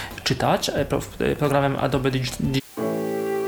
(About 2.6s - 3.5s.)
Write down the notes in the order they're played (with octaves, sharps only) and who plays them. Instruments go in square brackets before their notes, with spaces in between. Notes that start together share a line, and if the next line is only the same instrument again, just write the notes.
[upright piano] A2 E3 A3 C#4 [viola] G4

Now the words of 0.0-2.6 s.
czytać e, programem Adobe